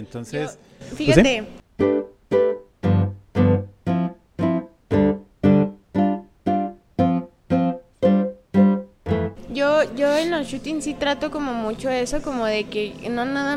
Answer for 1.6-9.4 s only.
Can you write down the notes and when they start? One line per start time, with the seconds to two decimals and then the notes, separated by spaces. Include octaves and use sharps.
1.79 A3 D4 G4 B4
2.31 A3 D4 G4 B4
2.83 G2 D3 F3 B3
3.35 G2 D3 F3 B3
3.86 F3 C4 E4
4.39 F3 C4 E4
4.91 D2 D3 G3 D4
5.43 D2 D3 G3 D4
5.94 G3 D4 F4
6.46 G3 D4 F4
6.99 F3 C4 F4
7.50 F3 C4 F4
8.03 G3 D4 F4 C5
8.54 G3 D4 F4 C5
9.06 F2 E3 A3